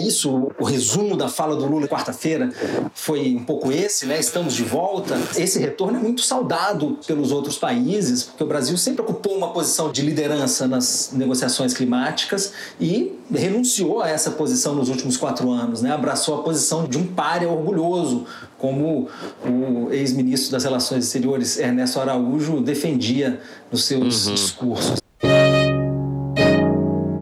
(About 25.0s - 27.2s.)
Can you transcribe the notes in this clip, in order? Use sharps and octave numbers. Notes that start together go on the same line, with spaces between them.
C#2 C#3 F#3 C#4 D#5
F#2 D#3 G#3 C#4 D#5